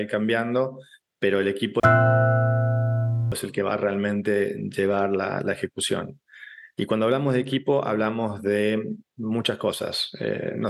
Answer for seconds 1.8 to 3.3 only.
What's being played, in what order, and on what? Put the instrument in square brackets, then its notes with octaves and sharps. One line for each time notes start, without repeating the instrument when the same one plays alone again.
[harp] A#2 C4 [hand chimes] E5 E6 F#6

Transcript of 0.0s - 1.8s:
a ir cambiando, pero el equipo